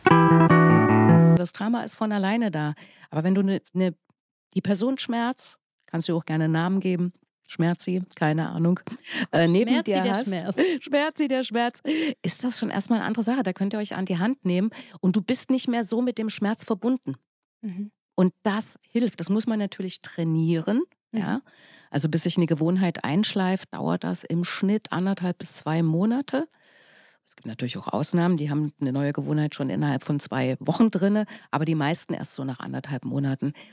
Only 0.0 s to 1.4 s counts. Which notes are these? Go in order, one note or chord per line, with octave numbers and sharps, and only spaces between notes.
F#4
E3 E4 G4
E3
E4
E3 D4 F#4
A2
A2
E3